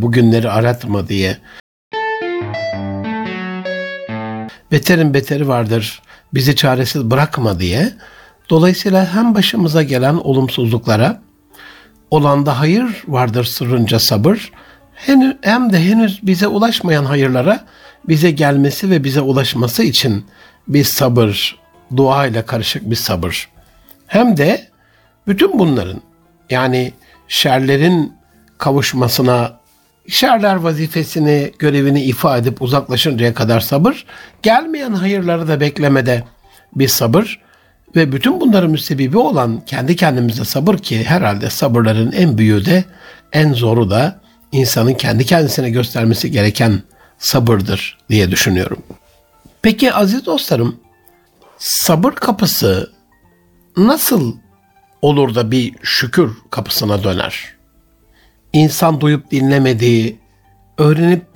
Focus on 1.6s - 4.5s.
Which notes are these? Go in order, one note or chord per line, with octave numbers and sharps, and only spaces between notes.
A4
F4
G#2
E5
G2
A3
F#3
C#5
A2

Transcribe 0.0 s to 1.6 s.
bugünleri aratma diye,